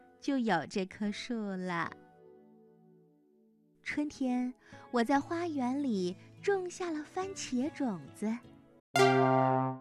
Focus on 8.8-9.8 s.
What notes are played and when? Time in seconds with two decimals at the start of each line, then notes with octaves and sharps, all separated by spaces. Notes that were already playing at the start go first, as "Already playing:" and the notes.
8.96 C3 G4 F5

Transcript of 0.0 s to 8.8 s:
就有这棵树了。春天，我在花园里种下了番茄种子，